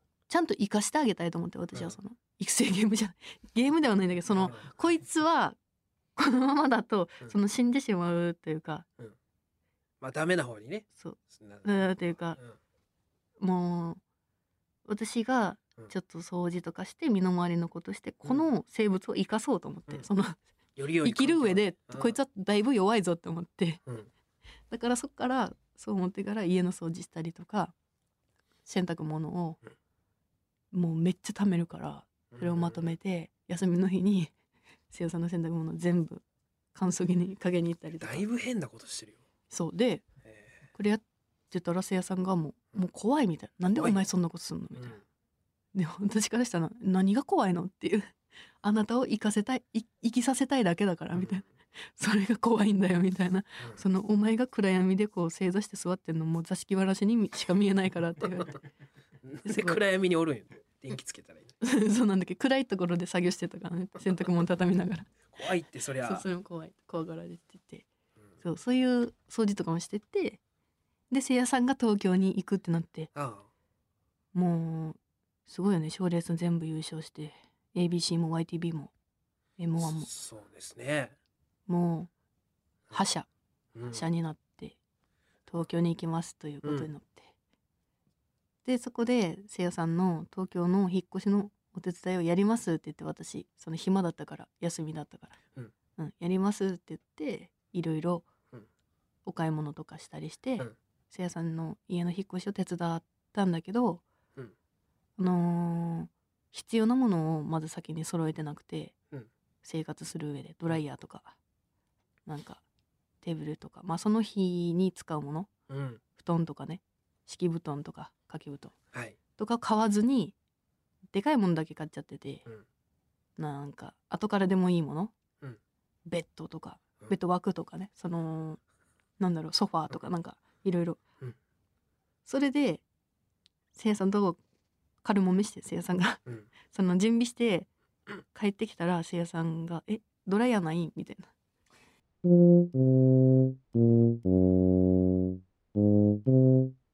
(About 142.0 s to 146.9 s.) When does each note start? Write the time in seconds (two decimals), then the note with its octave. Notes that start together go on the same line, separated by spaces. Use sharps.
142.24 F3
142.75 C3
143.75 A#2
144.25 F#2
145.76 G#2
146.27 C3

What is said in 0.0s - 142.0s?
ちゃんと生かしてあげたいと思って私はその育成ゲームじゃゲームではないんだけどそのこいつはこのままだとうん。その死んでしまうというかまあ、ダメな方にね。そう。というかうん。もう私がちょっと掃除とかして身の回りのことしてこの生物を生かそうと思って、うん。そのより良い生きる上で、うん。こいつはだいぶ弱いぞって思って、うん。だからそっからそう思ってから家の掃除したりとか洗濯物をもうめっちゃ貯めるからそれをまとめて休みの日にせいやさんの洗濯物全部乾燥機にかけに行ったりとか。だいぶ変なことしてるよ。そう。でえ。これやってたらせいやさんがもうもう怖いみたいな。なんでお前そんなことすんのみたいなで私からしたら何が怖いのっていう。あなたを生かせたいい生きさせたいだけだからみたいな。それが怖いんだよみたいな。そのお前が暗闇でこう正座して座ってんのも座敷わらしにしか見えないからって言われて。で暗闇におるんよ電気つけたらいい。のそうなんだけど暗いところで作業してたからね。洗濯物畳みながら。怖いってそりゃ。そうそれも怖い。怖がられてて。そうそういう掃除とかもしてて。でせいやさんが東京に行くってなって。ああ。もうすごいよね。賞レース全部優勝して。ABC も YTB も M1 も。そうですね。もう覇者。うん。者になって東京に行きますということになって、でそこでせいやさんの東京の引っ越しのお手伝いをやりますって言って私その暇だったから休みだったから、うん。うん。やりますって言っていろいろうん。お買い物とかしたりして、うん。せいやさんの家の引っ越しを手伝ったんだけど、うんあのー必要なものをまず先に揃えてなくて、うん。生活する上でドライヤーとかなんかテーブルとかまあその日に使うものうん。布団とかね敷布団とか掛け布団はい。とか買わずにでかいものだけ買っちゃってて、うん。なんか後からでもいいもの、うん。ベッドとかうん。ベッド枠とかねそのなんだろうソファーとかなんかいろいろ。うん。それでせいやさんと軽もめしてせいやさんが。うん。その準備して帰ってきたらせいやさんが「えドライヤーない?」みたいな。